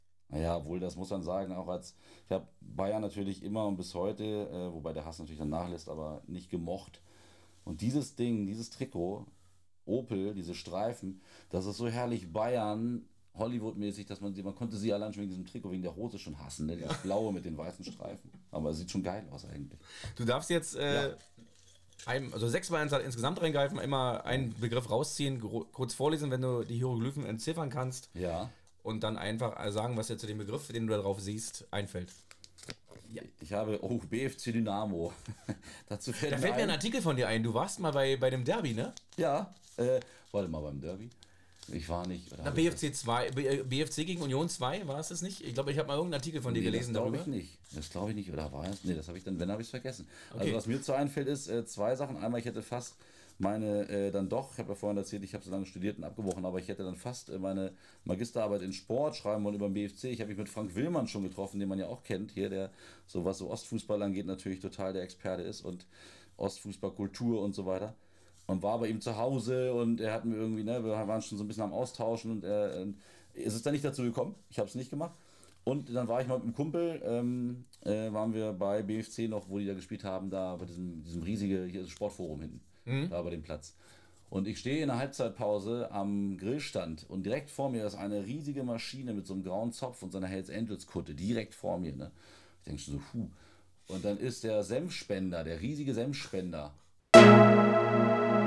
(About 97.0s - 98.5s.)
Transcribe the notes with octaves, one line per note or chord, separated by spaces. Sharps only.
A#2 G#3 E5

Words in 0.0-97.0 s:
Naja, wohl, das muss man sagen, auch als, ich habe Bayern natürlich immer und bis heute, äh, wobei der Hass natürlich dann nachlässt, aber nicht gemocht. Und dieses Ding, dieses Trikot, Opel, diese Streifen, das ist so herrlich Bayern Hollywood-mäßig, dass man sie, man konnte sie allein schon wegen diesem Trikot, wegen der Hose schon hassen, ne? Das blaue mit den weißen Streifen. Aber es sieht schon geil aus eigentlich. Du darfst jetzt äh, ja. ein, also sechs Mal insgesamt reingreifen, immer einen Begriff rausziehen, kurz vorlesen, wenn du die Hieroglyphen entziffern kannst. Ja. Und dann einfach sagen, was dir zu dem Begriff, den du da drauf siehst, einfällt. Ja. Ich habe, oh, BFC Dynamo. Dazu fällt da fällt mir ein Artikel von dir ein. Du warst mal bei, bei dem Derby, ne? Ja, äh, warte mal beim Derby. Ich war nicht. Na, BFC 2, BFC gegen Union 2, war es das nicht? Ich glaube, ich habe mal irgendeinen Artikel von dir nee, gelesen das darüber. Das glaube ich nicht. Das glaube ich nicht. Oder war es? Nee, das habe ich dann, wenn habe ich es vergessen. Okay. Also was mir zu einfällt, ist äh, zwei Sachen. Einmal, ich hätte fast meine äh, dann doch, ich habe ja vorhin erzählt, ich habe so lange studiert und abgebrochen, aber ich hätte dann fast äh, meine Magisterarbeit in Sport schreiben wollen über den BFC. Ich habe mich mit Frank Willmann schon getroffen, den man ja auch kennt hier, der so was so Ostfußball angeht natürlich total der Experte ist und Ostfußballkultur und so weiter und war bei ihm zu Hause und er hat mir irgendwie, ne, wir waren schon so ein bisschen am Austauschen und er, äh, ist es dann nicht dazu gekommen. Ich habe es nicht gemacht. Und dann war ich mal mit einem Kumpel, ähm, äh, waren wir bei BFC noch, wo die da gespielt haben, da bei diesem, diesem riesigen hier Sportforum hinten, mhm. da bei dem Platz. Und ich stehe in der Halbzeitpause am Grillstand und direkt vor mir ist eine riesige Maschine mit so einem grauen Zopf und so einer Hells Angels Kutte, direkt vor mir. Ne? Ich denke schon so, puh. Und dann ist der Senfspender, der riesige Senfspender,